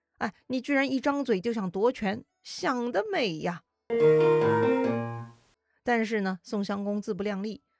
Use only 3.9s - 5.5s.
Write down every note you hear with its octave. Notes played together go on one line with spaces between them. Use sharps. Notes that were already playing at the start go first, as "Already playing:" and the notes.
Already playing: A#3
D#3 A#4
F4
A2
C4
A#2